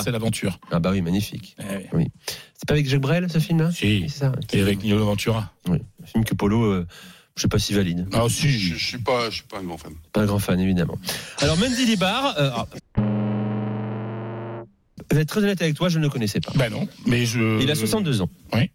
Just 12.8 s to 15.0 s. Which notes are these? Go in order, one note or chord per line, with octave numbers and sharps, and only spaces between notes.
A#2 G#3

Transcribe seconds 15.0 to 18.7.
je vais être très honnête avec toi, je ne le connaissais pas. Ben non, mais je. Il a 62 ans. Oui.